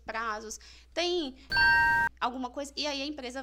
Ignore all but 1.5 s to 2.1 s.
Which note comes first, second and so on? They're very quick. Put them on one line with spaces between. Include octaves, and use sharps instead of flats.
G6 A#5 A#6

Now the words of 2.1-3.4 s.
alguma coisa. E aí a empresa